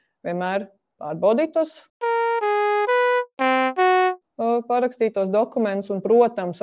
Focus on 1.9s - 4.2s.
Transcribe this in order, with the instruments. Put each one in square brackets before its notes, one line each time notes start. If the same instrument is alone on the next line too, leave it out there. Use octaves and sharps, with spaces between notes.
[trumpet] A#4
G#4
B4
C4
F#4